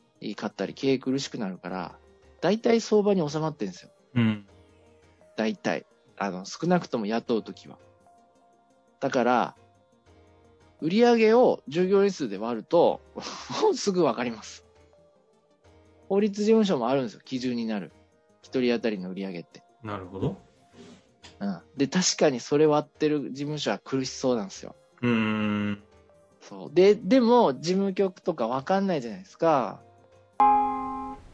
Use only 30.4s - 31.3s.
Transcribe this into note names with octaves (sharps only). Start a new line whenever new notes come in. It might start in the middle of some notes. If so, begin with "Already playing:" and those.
Already playing: C4 G#4